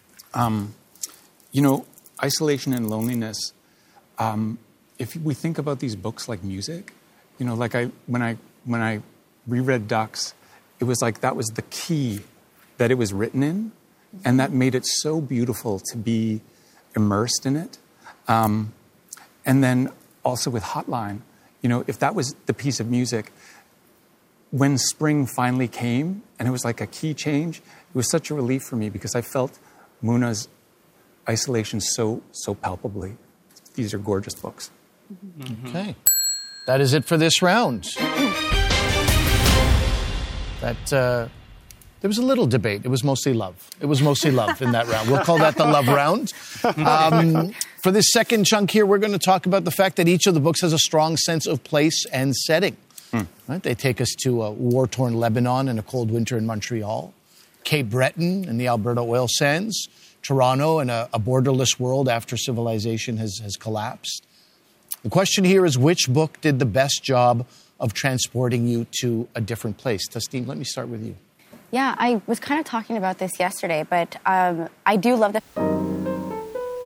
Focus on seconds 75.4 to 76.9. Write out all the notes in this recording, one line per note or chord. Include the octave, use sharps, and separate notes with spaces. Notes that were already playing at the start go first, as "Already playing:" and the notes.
F#2 D#3 G3 C4 D#5
C5
A4
B4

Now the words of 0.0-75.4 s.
Um, you know, isolation and loneliness. Um, if we think about these books like music, you know, like I when I when I reread Ducks, it was like that was the key that it was written in, and that made it so beautiful to be immersed in it. Um, and then also with Hotline, you know, if that was the piece of music, when spring finally came and it was like a key change, it was such a relief for me because I felt Muna's isolation so so palpably. These are gorgeous books. Okay. That is it for this round. That uh, there was a little debate. It was mostly love. It was mostly love in that round. We'll call that the love round. Um, for this second chunk here, we're going to talk about the fact that each of the books has a strong sense of place and setting. Right? They take us to a war-torn Lebanon and a cold winter in Montreal, Cape Breton and the Alberta oil sands, Toronto and a, a borderless world after civilization has, has collapsed. The question here is which book did the best job of transporting you to a different place? Tasneem, let me start with you. Yeah, I was kind of talking about this yesterday, but um, I do love the